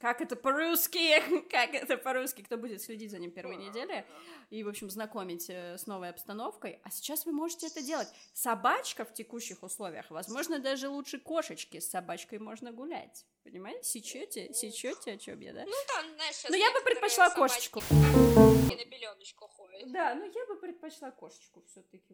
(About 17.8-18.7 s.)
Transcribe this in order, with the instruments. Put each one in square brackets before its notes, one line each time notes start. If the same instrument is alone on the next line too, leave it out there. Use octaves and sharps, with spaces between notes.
[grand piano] D2
[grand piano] A#3 [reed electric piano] C4
[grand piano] C3 [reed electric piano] A3